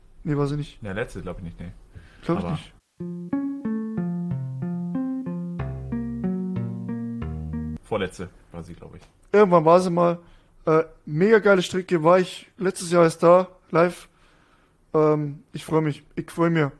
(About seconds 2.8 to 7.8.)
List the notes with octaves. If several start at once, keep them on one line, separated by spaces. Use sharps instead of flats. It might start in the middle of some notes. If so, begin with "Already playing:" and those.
F3
C#4
A3
F3
C3
F3
C4
F3
C2
A#3
F#3
A#2
A#3
D#2
A#3